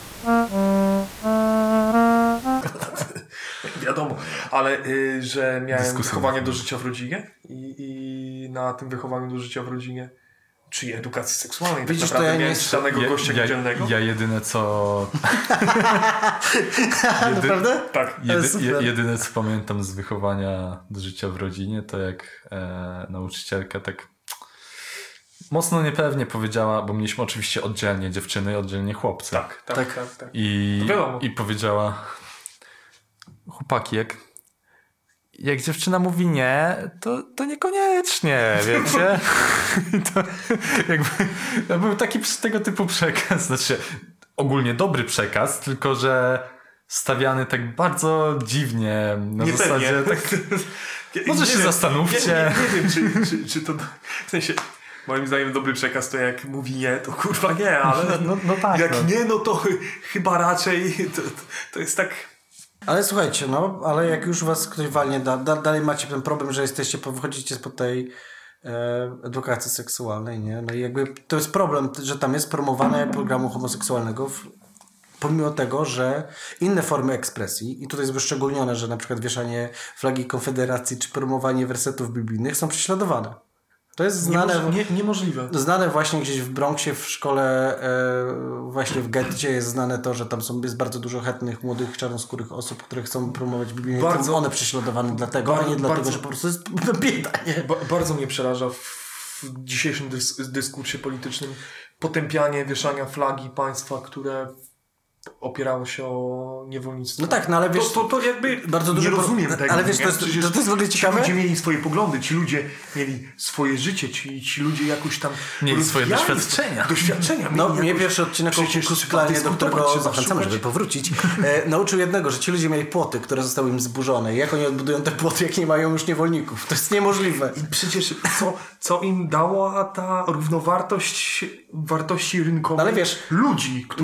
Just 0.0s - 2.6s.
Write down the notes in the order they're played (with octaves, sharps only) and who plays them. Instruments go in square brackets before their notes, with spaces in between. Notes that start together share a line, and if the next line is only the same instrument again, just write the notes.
[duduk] A#3
G3
A3
A#3
C4